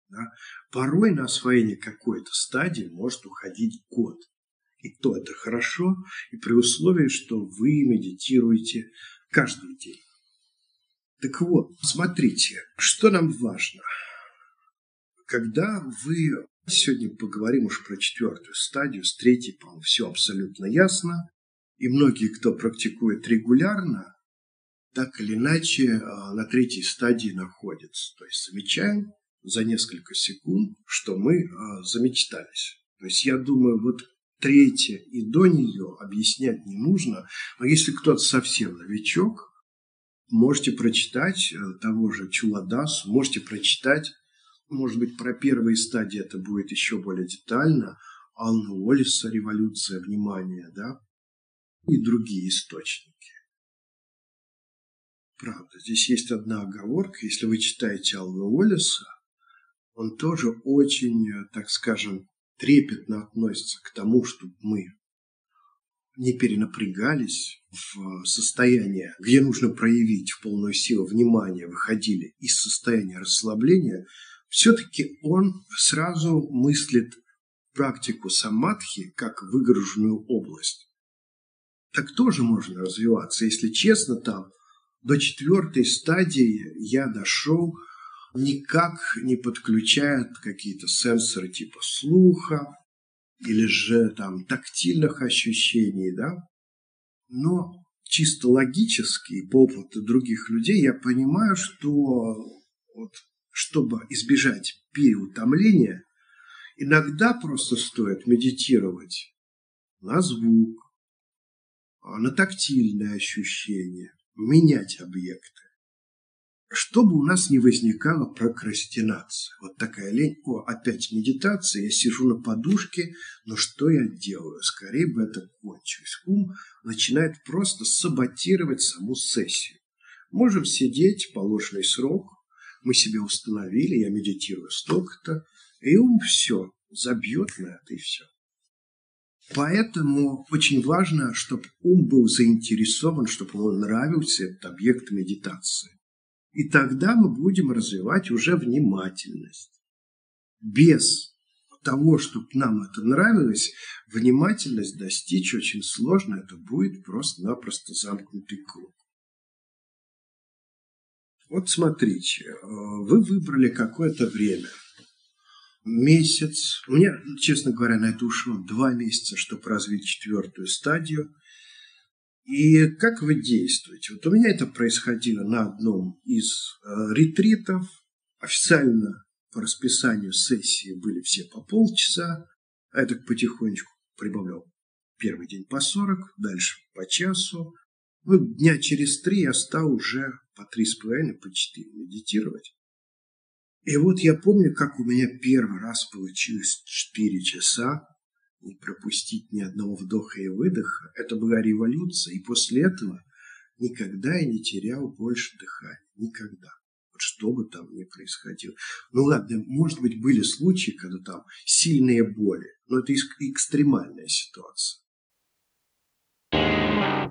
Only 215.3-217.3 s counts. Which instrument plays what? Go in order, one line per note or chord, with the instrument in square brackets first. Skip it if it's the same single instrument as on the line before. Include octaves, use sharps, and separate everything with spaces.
[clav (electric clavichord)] D#2 G#2 [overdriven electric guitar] D3 G#3
[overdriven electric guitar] F#2 C#3 [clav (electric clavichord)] G3 D4 D#4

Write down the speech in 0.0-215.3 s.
Да? Порой на освоение какой-то стадии может уходить год. И то это хорошо, и при условии, что вы медитируете каждый день. Так вот, смотрите, что нам важно. Когда вы... Сегодня поговорим уж про четвертую стадию, с третьей, по-моему, все абсолютно ясно. И многие, кто практикует регулярно, так или иначе а, на третьей стадии находятся. То есть замечаем за несколько секунд, что мы а, замечтались. То есть я думаю, вот третья и до нее объяснять не нужно. Но если кто-то совсем новичок, можете прочитать э, того же Чуладасу, можете прочитать, может быть, про первые стадии это будет еще более детально, Ална Уоллиса «Революция внимания», да, и другие источники. Правда, здесь есть одна оговорка. Если вы читаете Ална Уоллиса, он тоже очень, э, так скажем, трепетно относится к тому, чтобы мы не перенапрягались в состояние, где нужно проявить в полную силу внимания, выходили из состояния расслабления, все-таки он сразу мыслит практику самадхи как выгруженную область. Так тоже можно развиваться. Если честно, там до четвертой стадии я дошел никак не подключает какие-то сенсоры типа слуха или же там тактильных ощущений, да. Но чисто логически, по опыту других людей, я понимаю, что вот, чтобы избежать переутомления, иногда просто стоит медитировать на звук, на тактильные ощущения, менять объекты чтобы у нас не возникала прокрастинация. Вот такая лень. О, опять медитация, я сижу на подушке, но что я делаю? Скорее бы это кончилось. Ум начинает просто саботировать саму сессию. Можем сидеть положенный срок, мы себе установили, я медитирую столько-то, и ум все забьет на это и все. Поэтому очень важно, чтобы ум был заинтересован, чтобы ему нравился этот объект медитации. И тогда мы будем развивать уже внимательность. Без того, чтобы нам это нравилось, внимательность достичь очень сложно. Это будет просто-напросто замкнутый круг. Вот смотрите, э, вы выбрали какое-то время. Месяц. У меня, честно говоря, на это ушло два месяца, чтобы развить четвертую стадию. И как вы действуете? Вот у меня это происходило на одном из э, ретритов. Официально по расписанию сессии были все по полчаса, а я так потихонечку прибавлял. Первый день по 40, дальше по часу. Ну, дня через три я стал уже по три с половиной, по четыре медитировать. И вот я помню, как у меня первый раз получилось четыре часа не пропустить ни одного вдоха и выдоха. Это была революция, и после этого никогда я не терял больше дыхания. Никогда. Вот что бы там ни происходило. Ну ладно, может быть, были случаи, когда там сильные боли, но это экстремальная ситуация.